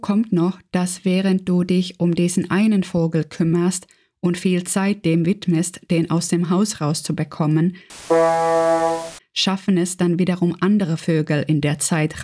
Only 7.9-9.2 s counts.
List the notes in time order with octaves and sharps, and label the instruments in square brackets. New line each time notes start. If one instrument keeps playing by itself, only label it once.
[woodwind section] E3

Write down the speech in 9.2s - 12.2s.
schaffen es dann wiederum andere Vögel in der Zeit